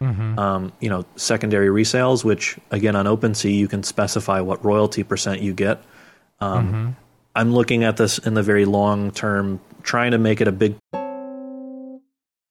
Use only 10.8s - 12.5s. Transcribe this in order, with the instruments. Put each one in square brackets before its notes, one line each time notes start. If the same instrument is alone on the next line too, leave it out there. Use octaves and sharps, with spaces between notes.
[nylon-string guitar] C4 C#5 A5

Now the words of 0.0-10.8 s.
um, you know secondary resales which again on OpenSea you can specify what royalty percent you get. Um, I'm looking at this in the very long term trying to make it a big